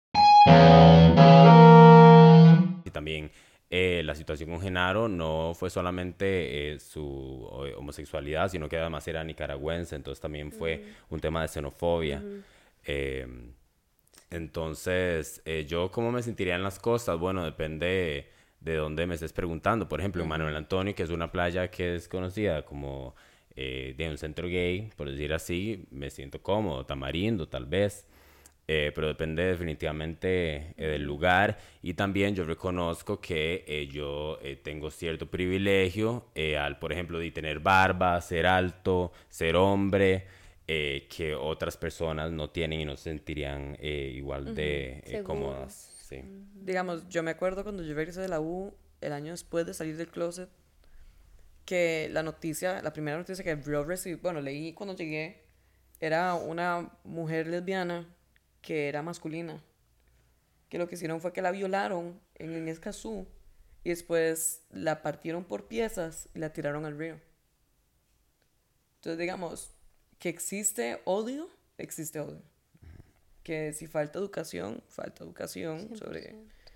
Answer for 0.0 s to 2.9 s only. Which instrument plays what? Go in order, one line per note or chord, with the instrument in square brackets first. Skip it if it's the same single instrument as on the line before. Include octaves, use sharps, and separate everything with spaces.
[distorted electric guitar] G#5
[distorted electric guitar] E2 [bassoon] C#3
[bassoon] C#3 [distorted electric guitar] E3
[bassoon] A#3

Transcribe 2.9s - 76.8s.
Y también eh, la situación con Genaro no fue solamente eh, su homosexualidad, sino que además era nicaragüense. Entonces también fue un tema de xenofobia. Eh, entonces, yo cómo me sentiría en las costas, bueno, depende de dónde me estés preguntando. Por ejemplo, en Manuel Antonio, que es una playa que es conocida como de un centro gay, por decir así, me siento cómodo, tamarindo tal vez. Eh, pero depende definitivamente eh, del lugar y también yo reconozco que eh, yo eh, tengo cierto privilegio eh, al, por ejemplo, de tener barba, ser alto, ser hombre, eh, que otras personas no tienen y no se sentirían eh, igual de eh, cómodas. Sí. Digamos, yo me acuerdo cuando yo regresé de la U, el año después de salir del closet, que la noticia, la primera noticia que yo recibí, bueno, leí cuando llegué, era una mujer lesbiana que era masculina. Que lo que hicieron fue que la violaron en, en Escazú y después la partieron por piezas y la tiraron al río. Entonces, digamos, que existe odio, existe odio. Que si falta educación, falta educación sobre